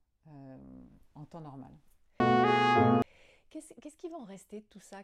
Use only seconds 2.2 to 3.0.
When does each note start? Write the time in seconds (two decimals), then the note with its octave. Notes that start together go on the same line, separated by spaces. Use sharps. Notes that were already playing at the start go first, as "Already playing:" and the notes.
Already playing: B2 A3 F4 F#4
2.44 G#4
2.75 B2 A3 F4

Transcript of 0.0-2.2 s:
euh, en temps normal.